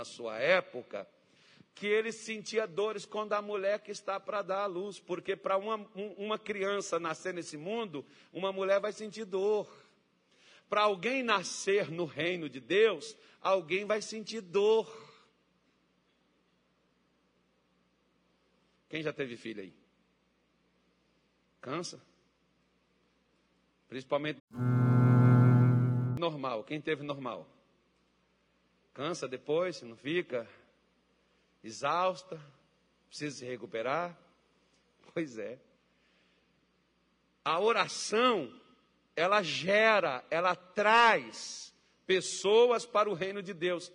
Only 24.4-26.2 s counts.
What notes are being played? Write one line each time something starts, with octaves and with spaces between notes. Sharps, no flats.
A1 B2